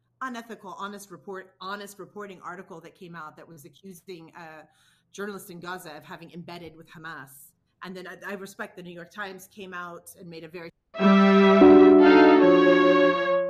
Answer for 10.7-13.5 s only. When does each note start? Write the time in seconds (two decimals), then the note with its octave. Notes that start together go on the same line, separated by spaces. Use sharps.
10.98 G3 E5
11.61 D4 F#4
12.01 D#4 A4 F5
12.40 F3 C#5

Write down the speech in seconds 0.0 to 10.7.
unethical, honest report, honest reporting article that came out that was accusing a journalist in Gaza of having embedded with Hamas. And then I, I respect the New York Times came out and made a very